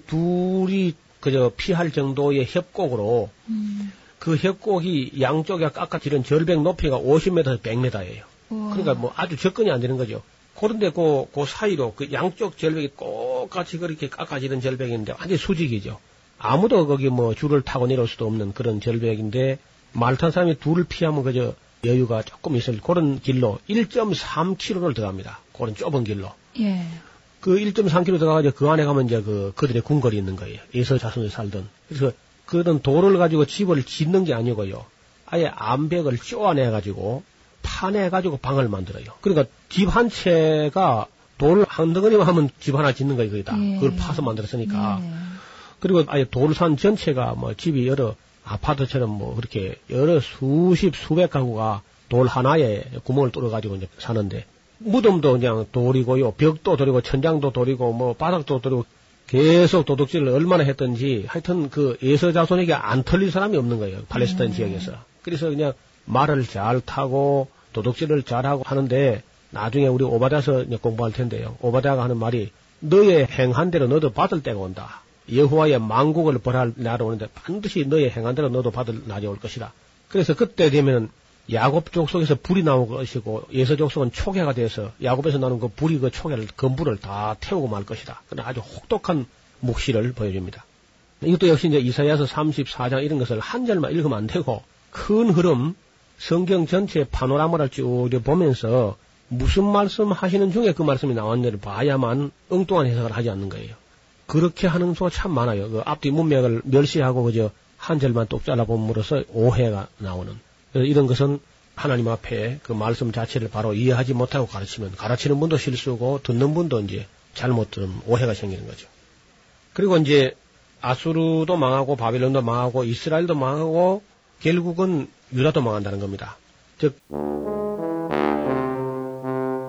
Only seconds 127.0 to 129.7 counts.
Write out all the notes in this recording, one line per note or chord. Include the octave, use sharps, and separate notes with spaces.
D2
G#3
E3
D2
C3
C3
C3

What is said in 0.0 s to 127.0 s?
둘이 그저 피할 정도의 협곡으로 음, 그 협곡이 양쪽에 깎아지른 절벽 높이가 50m에서 100m예요. 우와. 그러니까 뭐 아주 접근이 안 되는 거죠. 그런데 그, 그 사이로 그 양쪽 절벽이 똑같이 그렇게 깎아지는 절벽인데 완전 수직이죠. 아무도 거기 뭐 줄을 타고 내려올 수도 없는 그런 절벽인데 말탄 사람이 둘을 피하면 그저 여유가 조금 있을 그런 길로 1.3km를 들어갑니다. 그런 좁은 길로. 예. 그 1.3km 들어가가지고 그 안에 가면 이제 그 그들의 궁궐이 있는 거예요. 예서 자손이 살던. 그래서 그런 돌을 가지고 집을 짓는 게 아니고요. 아예 암벽을 쪼아내 가지고 파내 가지고 방을 만들어요. 그러니까 집한 채가 돌한 덩어리만 하면 집 하나 짓는 거예요, 거기다. 예. 그걸 파서 만들었으니까. 네. 그리고 아예 돌산 전체가 뭐 집이 여러 아파트처럼 뭐 그렇게 여러 수십 수백 가구가 돌 하나에 구멍을 뚫어 가지고 이제 사는데 무덤도 그냥 돌이고요 벽도 돌이고 천장도 돌이고 뭐 바닥도 돌이고 계속 도둑질을 얼마나 했던지 하여튼 그 예서 자손에게 안 털릴 사람이 없는 거예요 팔레스타인 지역에서. 그래서 그냥 말을 잘 타고 도둑질을 잘하고 하는데 나중에 우리 오바다서 공부할 텐데요. 오바다가 하는 말이 너의 행한 대로 너도 받을 때가 온다. 여호와의 망국을 벌할 날이 오는데 반드시 너의 행한 대로 너도 받을 날이 올 것이다. 그래서 그때 되면 야곱 족속에서 불이 나올 것이고 예서 족속은 초계가 돼서 야곱에서 나는 그 불이 그 초계를 건불을 다 태우고 말 것이다. 그런 아주 혹독한 묵시를 보여줍니다. 이것도 역시 이제 이사야서 34장 이런 것을 한 절만 읽으면 안 되고 큰 흐름 성경 전체 파노라마를 쭉 보면서 무슨 말씀 하시는 중에 그 말씀이 나왔는지를 봐야만 엉뚱한 해석을 하지 않는 거예요. 그렇게 하는 수가 참 많아요. 그 앞뒤 문맥을 멸시하고 그저 한 절만 똑 잘라봄으로써 오해가 나오는. 그래서 이런 것은 하나님 앞에 그 말씀 자체를 바로 이해하지 못하고 가르치면 가르치는 분도 실수고 듣는 분도 이제 잘못 들으면 오해가 생기는 거죠. 그리고 이제 아수르도 망하고 바빌론도 망하고 이스라엘도 망하고 결국은 유다도 망한다는 겁니다. 즉